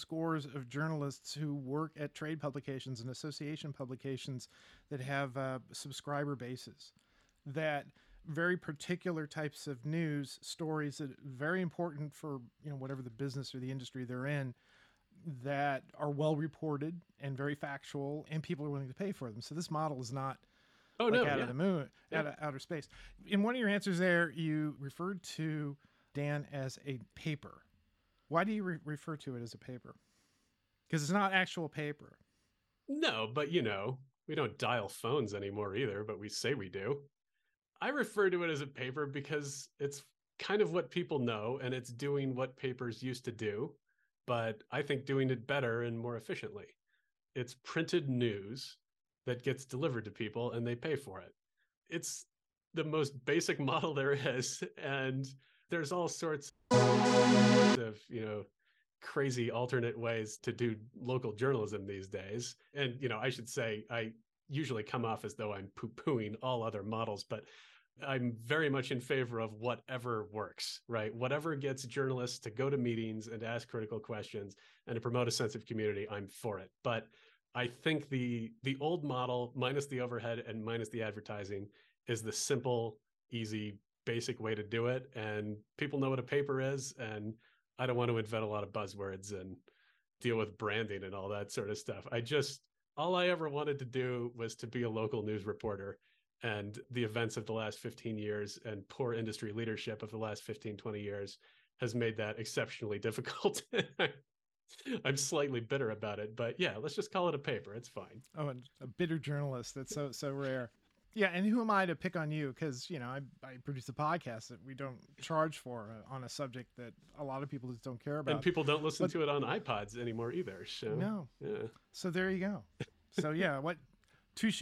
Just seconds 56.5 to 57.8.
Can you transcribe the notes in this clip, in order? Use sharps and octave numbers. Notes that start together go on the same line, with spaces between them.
B2 G#3 B3 B4
B4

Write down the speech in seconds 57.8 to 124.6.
of, you know, crazy alternate ways to do local journalism these days. And, you know, I should say, I usually come off as though I'm poo pooing all other models, but I'm very much in favor of whatever works, right? Whatever gets journalists to go to meetings and ask critical questions and to promote a sense of community, I'm for it. But I think the the old model, minus the overhead and minus the advertising, is the simple, easy, basic way to do it. And people know what a paper is. And I don't want to invent a lot of buzzwords and deal with branding and all that sort of stuff. I just all I ever wanted to do was to be a local news reporter and the events of the last 15 years and poor industry leadership of the last 15 20 years has made that exceptionally difficult i'm slightly bitter about it but yeah let's just call it a paper it's fine oh a bitter journalist that's so so rare yeah and who am i to pick on you because you know I, I produce a podcast that we don't charge for uh, on a subject that a lot of people just don't care about and people don't listen but, to it on ipods anymore either so no yeah so there you go so yeah what Touche.